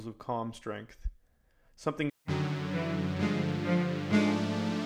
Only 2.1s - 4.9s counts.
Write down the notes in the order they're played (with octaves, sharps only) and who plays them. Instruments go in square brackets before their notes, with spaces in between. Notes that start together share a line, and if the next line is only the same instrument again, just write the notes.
[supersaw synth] F#2 D3 F#3 [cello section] D#3
[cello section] E3
[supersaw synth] G2 D3 F3 [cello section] G#3
[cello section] F3
[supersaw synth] G#2 F3 A3 D4 [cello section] G#3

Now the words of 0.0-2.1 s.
of calm strength. Something